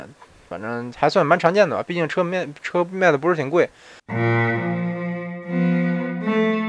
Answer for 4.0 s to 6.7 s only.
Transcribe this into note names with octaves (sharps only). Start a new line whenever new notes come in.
A#2
F3
F3 B3
A3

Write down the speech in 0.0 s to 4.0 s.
反正还算蛮常见的吧。毕竟车卖车卖的不是挺贵。